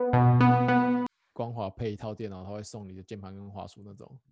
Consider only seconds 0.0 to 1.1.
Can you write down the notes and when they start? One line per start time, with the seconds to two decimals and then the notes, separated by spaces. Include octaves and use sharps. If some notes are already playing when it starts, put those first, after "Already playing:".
Already playing: B3
0.13 B2
0.41 B3
0.68 B3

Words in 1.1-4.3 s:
光华配一套电脑，他会送你的键盘跟滑鼠那种。